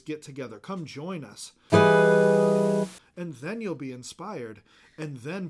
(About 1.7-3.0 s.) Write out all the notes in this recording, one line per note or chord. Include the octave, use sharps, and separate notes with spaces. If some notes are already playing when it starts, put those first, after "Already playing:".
E3 G3 G#4 B4 D#5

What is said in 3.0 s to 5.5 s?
and then you'll be inspired, and then